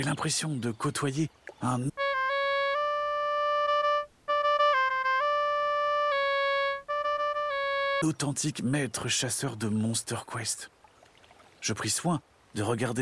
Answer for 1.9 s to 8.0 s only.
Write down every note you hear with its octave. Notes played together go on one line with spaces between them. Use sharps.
C#5
C5
C#5
D5
D5
D5
D5
D5
D5
C5
C5
C5
D5
C#5
D5
D5
D5
D5
C#5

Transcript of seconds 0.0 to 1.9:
l'impression de côtoyer un